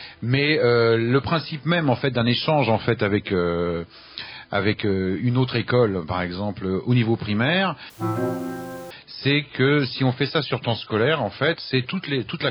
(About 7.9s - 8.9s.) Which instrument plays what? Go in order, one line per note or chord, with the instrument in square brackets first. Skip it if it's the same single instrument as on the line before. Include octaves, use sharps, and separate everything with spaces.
[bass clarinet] A2 [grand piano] F3
[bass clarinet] B2 [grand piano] C4